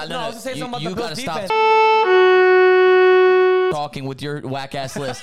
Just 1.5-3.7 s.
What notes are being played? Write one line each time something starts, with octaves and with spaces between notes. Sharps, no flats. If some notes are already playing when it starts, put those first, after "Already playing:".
Already playing: A4
F#4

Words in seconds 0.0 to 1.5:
say- no, I was gonna say you, something about you the Bills gotta stop defense.